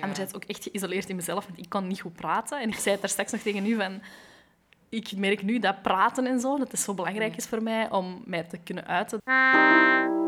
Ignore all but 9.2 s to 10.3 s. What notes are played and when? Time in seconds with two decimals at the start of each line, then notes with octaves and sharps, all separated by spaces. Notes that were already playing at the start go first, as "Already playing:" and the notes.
9.29 C4
9.53 G3 D#4 A#4
9.70 E4